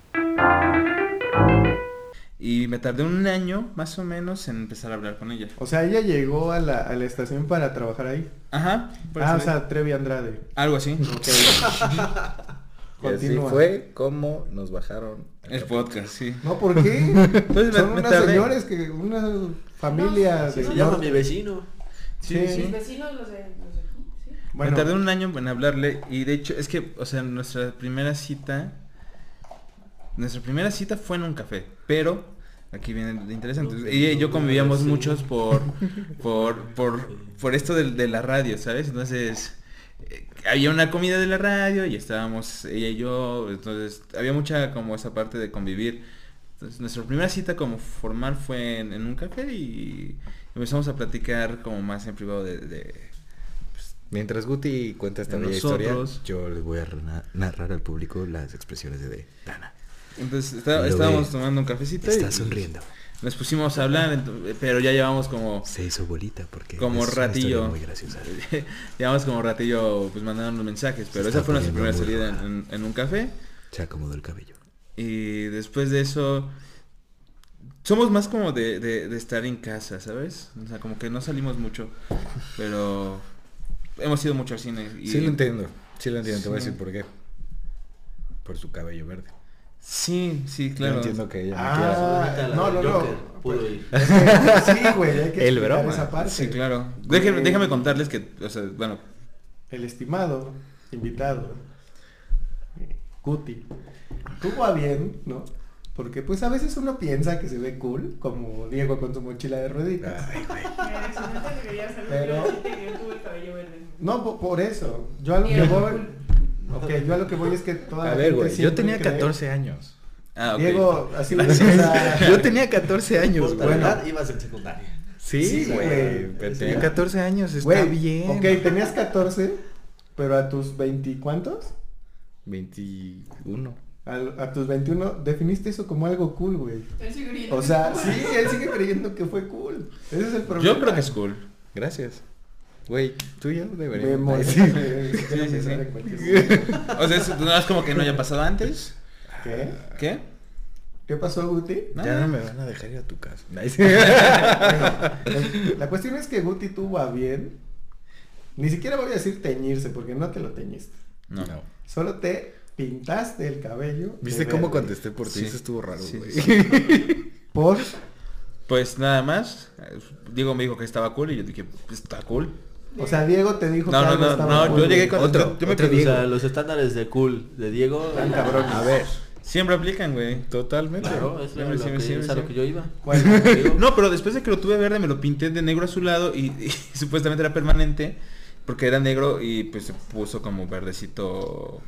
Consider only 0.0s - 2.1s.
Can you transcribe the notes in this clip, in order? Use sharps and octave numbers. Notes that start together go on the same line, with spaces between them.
E4
F2 D3 F3 F4
F4
E4
E4
F4
G4
B4
A1 G#2 E3 B4
C5
B4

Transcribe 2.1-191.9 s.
Y me tardé un año más o menos en empezar a hablar con ella. O sea, ella llegó a la, a la estación para trabajar ahí. Ajá. Ah, o sea, Trevi Andrade. algo así. Ok. Y así Continúa. fue como nos bajaron. El podcast, sí. No, ¿por qué? Entonces me- Son me tardé. señores que, una familia No, de Se llama mi vecino. Sí, Sí. sí. Mis vecinos los de, los de aquí, sí. Bueno, Me tardé un año en hablarle y de hecho es que, o sea, nuestra primera cita, nuestra primera cita fue en un café, pero aquí viene lo interesante. Ella y yo convivíamos muchos por, por, por, por esto de, de la radio, ¿sabes? Entonces había una comida de la radio y estábamos ella y yo, entonces había mucha como esa parte de convivir. Entonces nuestra primera cita como formal fue en, en un café y empezamos a platicar como más en privado de- de Mientras Guti cuenta esta bella historia, yo les voy a narrar al público las expresiones de Dana. Entonces está- estábamos tomando un cafecito Está y sonriendo. Nos pusimos a hablar, pero ya llevamos como Se hizo bolita porque como es una ratillo. muy graciosa. llevamos como ratillo pues mandando mensajes, pero esa fue nuestra primera salida en, un café Se acomodó el cabello. y después de eso somos más como de, de- de estar en casa, ¿sabes? O sea, como que no salimos mucho, pero hemos ido mucho al cine. Y, Sí lo entiendo, sí lo entiendo, te voy a decir por qué. Por su cabello verde. Sí, sí, Yo claro. entiendo que ella no Ah, la no, no, pudo ir. Sí, güey, hay que El broma. esa parte. Sí, claro. Déjeme, Güey. déjame contarles que, o sea, bueno, El estimado invitado, Cuti, tuvo a bien, ¿no? Porque pues a veces uno piensa que se ve cool, como Diego con su mochila de rueditas. Ay, güey. Pero-. No, po- por eso. Yo a lo que voy... yo a lo que voy es que toda A la ver, gente güey, yo tenía cree- 14 años. ah, ok. Diego, así sea, Yo tenía 14 años, Por güey. Bueno. edad ibas en secundaria. Sí, güey. Sí. tenía 14 años, está Güey, bien. Ok, tenías 14, pero a tus 20 ¿cuántos? 21. A, a tus 21 definiste eso como algo cool, güey. Él sigue creyendo O sea, sí, él sigue creyendo que fue cool. Ese es el problema. Yo creo que es cool. Gracias. Güey, tú y yo Me deberíamos. sí. Sí, sí, sí. O sea, es- no es como que no haya pasado antes. ¿Qué? ¿Qué? ¿Qué pasó, Guti? Ya no me van a dejar ir a tu casa. Bueno, la cuestión es que Guti tuvo a bien. Ni siquiera voy a decir teñirse, porque no te lo teñiste. No. No. Solo te pintaste el cabello. ¿Viste cómo verde. contesté por ti? Sí. Eso estuvo raro, Sí, güey. sí, Por Pues nada más. eh, Diego me dijo que estaba cool y yo dije, pues está cool. O sea, Diego te dijo No, que no, algo no, estaba no, cool, yo llegué con Otro- yo me otro pedí- O sea, los estándares de cool de Diego. Tan cabrón. A ver, Siempre aplican, güey. totalmente. Claro, es, Siempre, lo siempre, que, siempre, es a lo que yo iba. Bueno, No, pero después de que lo tuve verde me lo pinté de negro azulado y, y supuestamente era permanente porque era negro y pues se puso como verdecito.